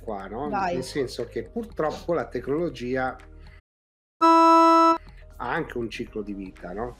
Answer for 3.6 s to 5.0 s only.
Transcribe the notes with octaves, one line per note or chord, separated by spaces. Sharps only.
E4 E6